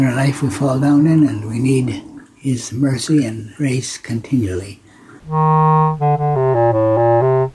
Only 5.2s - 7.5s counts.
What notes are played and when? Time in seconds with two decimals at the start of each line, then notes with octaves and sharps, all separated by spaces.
5.26 D#3
6.00 D3
6.17 D3
6.36 C3
6.54 A#2
6.73 A2
6.97 A#2
7.22 C3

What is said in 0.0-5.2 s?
our life we fall down in and we need his mercy and grace continually.